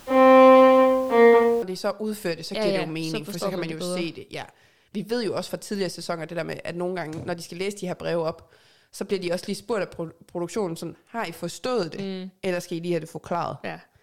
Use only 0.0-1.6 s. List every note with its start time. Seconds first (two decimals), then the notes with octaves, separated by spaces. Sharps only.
0.09 C4
1.10 A#3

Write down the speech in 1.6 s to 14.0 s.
de så udfører det, så Ja, giver ja, det jo mening, så for så kan man jo bedre. se det. Ja. Vi ved jo også fra tidligere sæsoner, det der med, at nogle gange, når de skal læse de her breve op, så bliver de også lige spurgt af pro- produktionen, sådan, har I forstået det? Mm. Eller skal I lige have det forklaret? ja.